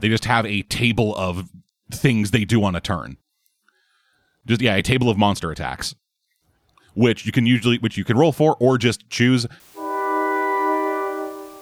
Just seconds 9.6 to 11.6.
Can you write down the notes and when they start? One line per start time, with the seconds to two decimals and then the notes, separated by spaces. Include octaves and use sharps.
9.78 D#4 G4 B4 D5